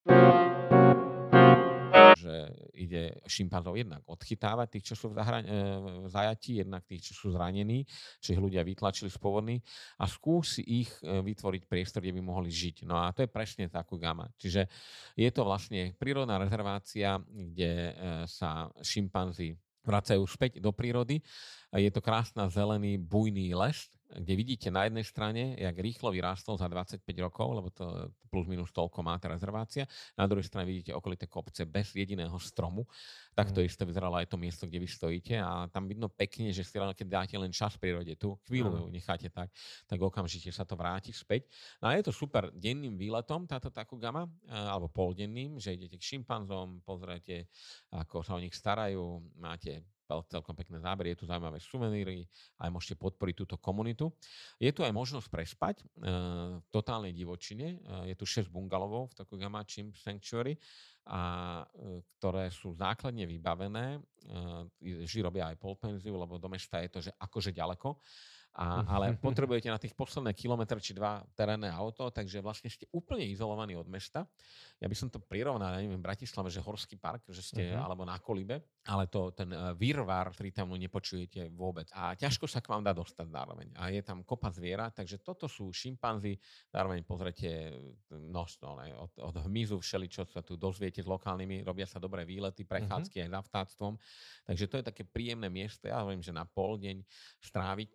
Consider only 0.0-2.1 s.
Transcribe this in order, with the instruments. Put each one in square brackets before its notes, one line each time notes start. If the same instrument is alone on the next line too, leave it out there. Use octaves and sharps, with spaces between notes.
[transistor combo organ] C3 F#3 A#3 C#4 F#4 [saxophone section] F3
[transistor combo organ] C3 F#3 A#3 C#4 F#4
[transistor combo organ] C3 F#3 A#3 C#4 F#4 [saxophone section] F3
[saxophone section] F#3 [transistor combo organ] G#3 D#4 A#4 D#5